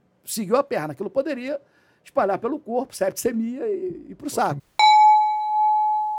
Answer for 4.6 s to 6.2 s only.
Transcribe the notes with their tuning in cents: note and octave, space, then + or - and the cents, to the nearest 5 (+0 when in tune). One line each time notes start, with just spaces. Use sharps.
G#5 +45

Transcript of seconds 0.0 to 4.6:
seguiu a perna. Aquilo poderia espalhar pelo corpo, septicemia e, e para o saco.